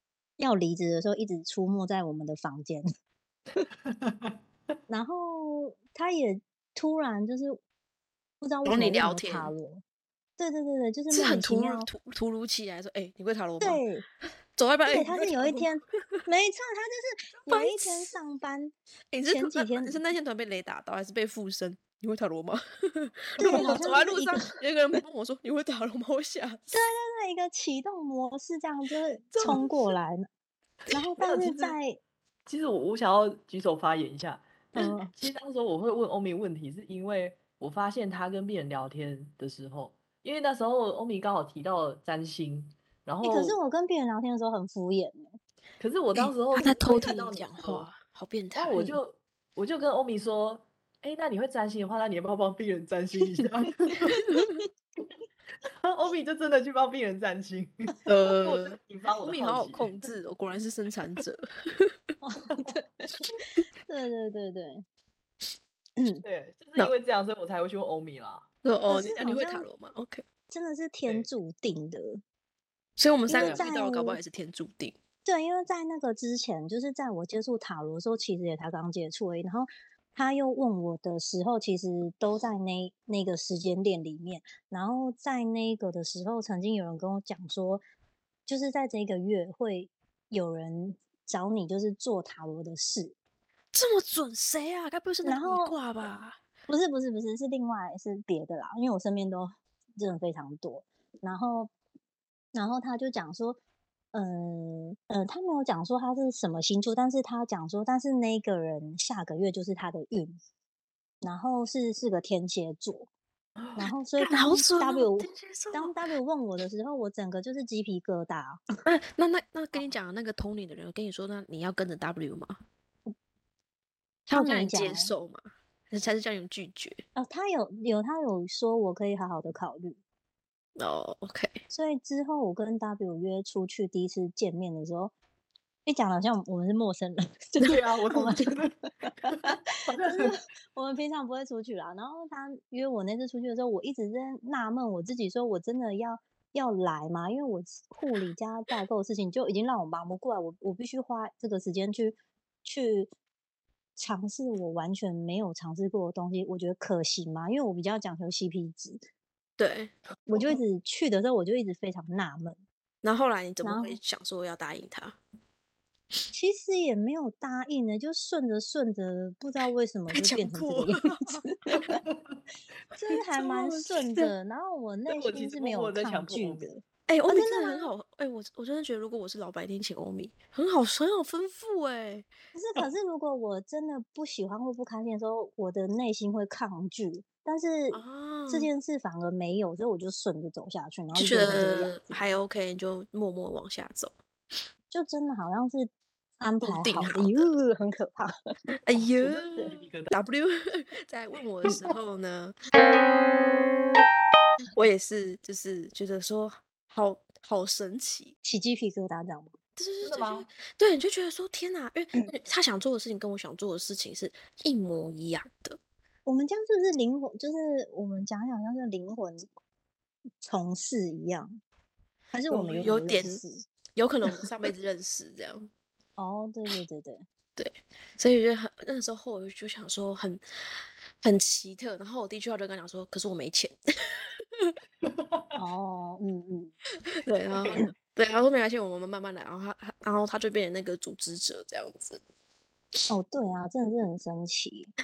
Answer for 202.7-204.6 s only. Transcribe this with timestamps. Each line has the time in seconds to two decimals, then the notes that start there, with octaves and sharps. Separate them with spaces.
202.74 A#3 C4 C#4
202.93 B3
203.95 G5 A5 A#5
204.34 D#5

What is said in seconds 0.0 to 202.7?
要离职的时候，一直出没在我们的房间，然后他也突然就是不知道为找什么问我你聊天塔罗。对对对对，就是很突如。突突如其来说，哎、你会塔罗吗？对，走到一半，哎对，他是有一天，没错，他就是 白有一天上班，哎你是前几天你是那天突然被雷打到，还是被附身？你会塔罗吗？对 如果走在路上有一个人问我说：“你会塔罗吗？”我吓死。在一个启动模式，这样就是这冲过来，然后但是在其实我我想要举手发言一下，嗯嗯，其实当时候我会问欧米问题，是因为我发现他跟病人聊天的时候，因为那时候欧米刚好提到了占星，然后欸可是我跟病人聊天的时候很敷衍欸可是我当时候他在偷听到你你讲话，好变态。我就我就跟欧米说，哎，那你会占星的话，那你要不要帮病人占星一下？然后欧米就真的去帮病人占星，我呃欧米好好控制哦，果然是生产者。对对对对，对，就是因为这样，所以我才会去问欧米啦。说哦，可你会塔罗吗？OK，真的是天对注定的。所以我们三个遇到的搞不好在也是天注定。对，因为在那个之前，就是在我接触塔罗的时候，其实也才刚接触而已。然后他又问我的时候，其实都在那那个时间点里面。然后在那个的时候，曾经有人跟我讲说，就是在这个月会有人找你，就是做塔罗的事。这么准，谁啊？该不会是那后米卦吧？不是不是不是，是另外是别的啦，因为我身边都真的非常多。然后，然后他就讲说，嗯呃，他没有讲说他是什么星座，但是他讲说，但是那个人下个月就是他的运，然后是是个天蝎座，然后所以 W 当 W 问我的时候，我整个就是鸡皮疙瘩。哎，那那那跟你讲那个通灵的人有跟你说，那你要跟着 W 吗？他他有让你接有跟你讲欸受吗？还是叫你拒绝？哦，他有有他有说我可以好好的考虑，哦，OK，所以之后我跟 W 约出去第一次见面的时候，一讲好像我们是陌生人， 就是对啊，我怎么觉得？我们平常不会出去啦。然后他约我那次出去的时候，我一直在纳闷我自己，说我真的要要来吗？因为我护理加代购的事情就已经让我忙不过来，我我必须花这个时间去去尝试我完全没有尝试过的东西，我觉得可行吗？因为我比较讲求 CP 值，对。我就一直去的时候，我就一直非常纳闷。然后后来你怎么然会想说要答应他？其实也没有答应呢，就顺着顺着，不知道为什么就强变成这迫个样子，就是还蛮顺的。然后我内心是没有抗拒的，哎、欧米真的很好，哎、我我真的觉得，如果我是老白，一定请欧米，很好，很有丰富、哎，可是可是如果我真的不喜欢或不开心的时候，我的内心会抗拒，但是啊这件事反而没有，所以我就顺着走下去，然后就觉得还 OK，你就默默往下走。就真的好像是安排定好的，好的哟，很可怕。哎呦，W 在问我的时候呢，